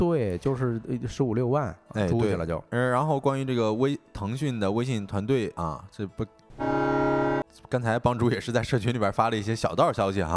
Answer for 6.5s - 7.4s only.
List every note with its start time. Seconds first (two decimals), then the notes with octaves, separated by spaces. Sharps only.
6.59 A#2 C#3 C#4 D#4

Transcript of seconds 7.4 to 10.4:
刚才帮主也是在社群里边发了一些小道消息哈。